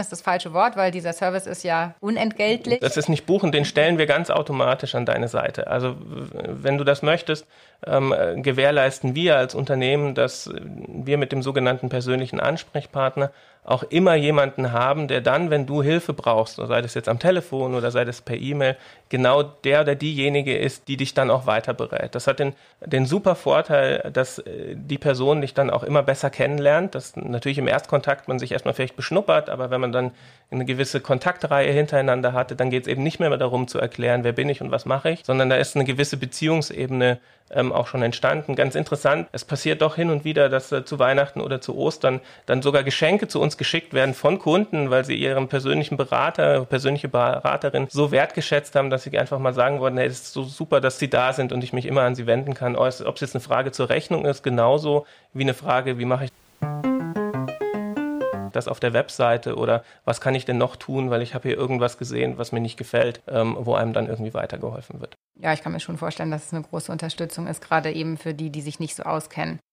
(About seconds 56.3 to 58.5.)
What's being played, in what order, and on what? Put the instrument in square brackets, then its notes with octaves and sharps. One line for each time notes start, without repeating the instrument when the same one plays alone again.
[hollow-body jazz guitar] D3
C4
E3
G#3
C3
D#5
G#4
G#3
D4
C5
G2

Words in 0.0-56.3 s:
ist das falsche Wort, weil dieser Service ist ja unentgeltlich. Das ist nicht buchen, den stellen wir ganz automatisch an deine Seite. Also wenn du das möchtest, ähm, gewährleisten wir als Unternehmen, dass wir mit dem sogenannten persönlichen Ansprechpartner auch immer jemanden haben, der dann, wenn du Hilfe brauchst, sei das jetzt am Telefon oder sei das per E-Mail, genau der oder diejenige ist, die dich dann auch weiter berät. Das hat den, den super Vorteil, dass äh, die Person dich dann auch immer besser kennenlernt, dass natürlich im Erstkontakt man sich erstmal vielleicht beschnuppert, aber wenn man dann eine gewisse Kontaktreihe hintereinander hatte, dann geht es eben nicht mehr darum zu erklären, wer bin ich und was mache ich, sondern da ist eine gewisse Beziehungsebene ähm, auch schon entstanden. Ganz interessant, es passiert doch hin und wieder, dass äh, zu Weihnachten oder zu Ostern dann sogar Geschenke zu uns geschickt werden von Kunden, weil sie ihren persönlichen Berater, persönliche Beraterin so wertgeschätzt haben, dass sie einfach mal sagen wollten, hey, es ist so super, dass sie da sind und ich mich immer an sie wenden kann. Ob es jetzt eine Frage zur Rechnung ist, genauso wie eine Frage, wie mache ich